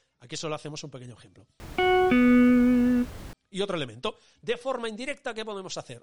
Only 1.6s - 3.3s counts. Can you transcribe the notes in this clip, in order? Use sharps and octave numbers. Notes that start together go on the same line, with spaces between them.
F#4
B3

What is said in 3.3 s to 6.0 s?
Y otro elemento, de forma indirecta, ¿qué podemos hacer?